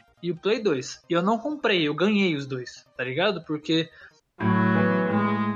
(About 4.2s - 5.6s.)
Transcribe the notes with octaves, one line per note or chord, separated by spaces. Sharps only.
A2 F#3
E3 B3
A2 G#3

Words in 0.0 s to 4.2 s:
e o Play 2. E eu não comprei, eu ganhei os dois, tá ligado? Porque